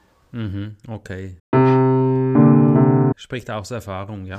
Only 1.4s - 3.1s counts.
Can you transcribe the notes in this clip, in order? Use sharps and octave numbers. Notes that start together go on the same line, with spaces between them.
C3
A#2 D3
C3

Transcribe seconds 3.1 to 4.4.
Spricht aus Erfahrung, ja.